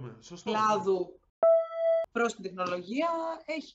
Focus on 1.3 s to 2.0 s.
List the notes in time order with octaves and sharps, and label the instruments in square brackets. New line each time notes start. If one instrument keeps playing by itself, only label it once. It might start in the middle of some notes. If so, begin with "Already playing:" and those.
[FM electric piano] E5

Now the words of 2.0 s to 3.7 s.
προς την τεχνολογία. Έχει